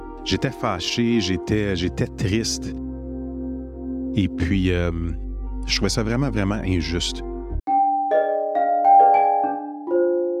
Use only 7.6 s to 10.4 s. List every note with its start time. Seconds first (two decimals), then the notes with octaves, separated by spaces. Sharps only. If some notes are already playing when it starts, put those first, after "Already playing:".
7.67 D4 G5
8.11 G#4 B4 D5 D#5
8.55 D4 F5
8.85 G5
8.99 G#4 B4 D5
9.14 G#5
9.43 D4
9.87 F4 C5